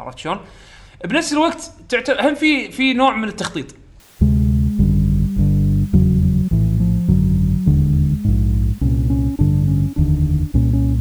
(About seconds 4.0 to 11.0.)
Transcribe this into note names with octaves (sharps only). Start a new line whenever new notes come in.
D2 C3 G#3
G#1 F#2 D3 G3
G1 G2 D3
F1 E2 C#3 F#3
F#3
A#1 A2 E3
F3
G#1 F#2 D3 F#3
E1 D#2 D3 G#3
A#1 G#2
C2 A#2 C#4
C#4
A1 G2 D3 D4
C#4
F1 D#2 D3 D4
C2 A#2 C#4
C#4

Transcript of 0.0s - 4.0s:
عرفت شلون؟ بنفس الوقت تعتبر هم في في نوع من التخطيط